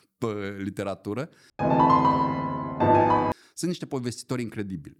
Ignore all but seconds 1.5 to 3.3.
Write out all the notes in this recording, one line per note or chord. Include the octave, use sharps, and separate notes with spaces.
D2 C3 E3 G#3 G#5
A5
B5
C6
B5
G#1 G#2 F3 B3 A5
G#5
B5